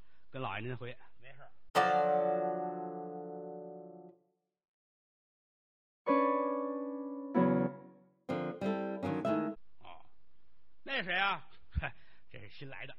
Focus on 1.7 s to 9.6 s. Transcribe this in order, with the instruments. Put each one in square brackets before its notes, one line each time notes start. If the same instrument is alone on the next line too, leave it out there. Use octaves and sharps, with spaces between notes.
[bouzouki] D3 F3 F#3 D5
[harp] C#4 D4 B4 D5 C#6
E2 C#3 F#3 B3 E4
[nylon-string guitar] D3 F3 A#3 C4
G3 C4 E4 A4
D3 D#3 F#3 A#3 C#4
D#3 F3 G#3 A3 E4 E5